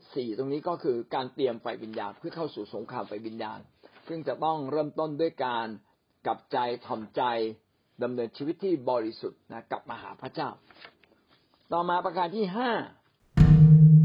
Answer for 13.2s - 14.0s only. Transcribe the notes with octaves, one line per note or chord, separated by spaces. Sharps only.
D3 D#3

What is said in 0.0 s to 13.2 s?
สี่ตรงนี้ก็คือการเตรียมไฟวิญญาณเพื่อเข้าสู่สงครามไฟวิญญาณซึ่งจะต้องเริ่มต้นด้วยการกลับใจถ่อมใจดำเนินชีวิตที่บริสุทธิ์นะกลับมาหาพระเจ้าต่อมาประการที่ห้า